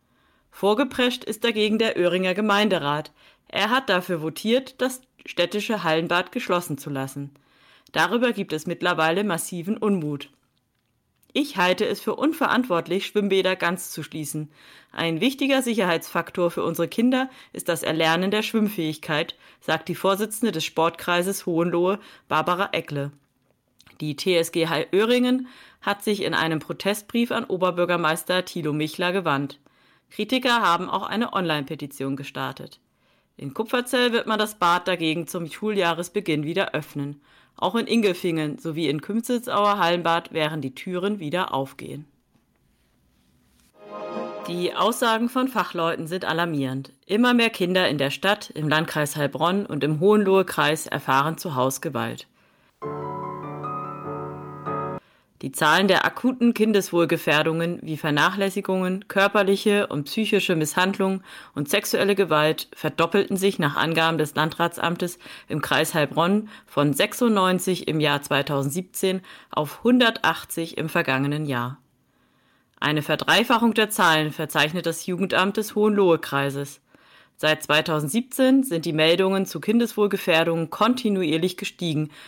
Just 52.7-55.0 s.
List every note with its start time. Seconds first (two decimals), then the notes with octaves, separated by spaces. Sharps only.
52.82 F#2 D3 F#3 A3 C6
53.02 B5
53.23 C6
53.43 F#2 D3 F#3 A3 D6
53.64 D#6
53.84 E6
54.04 F#2 D3 F#3 A3
54.66 F#2 D3 F#3 A3 D#6